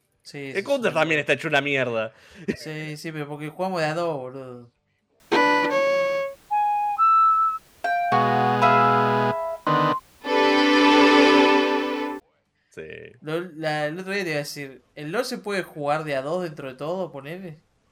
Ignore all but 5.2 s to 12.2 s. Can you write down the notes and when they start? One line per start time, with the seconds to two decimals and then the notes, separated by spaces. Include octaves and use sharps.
5.31 D4 B4
5.71 C#5
6.51 G#5
6.98 E6
7.84 F5 G5
8.12 B2 G#3 F#4
8.62 G#4 E5 F5 B5
9.67 D3 D#3 B3 C6
10.26 C4 D4 G4 A4 B4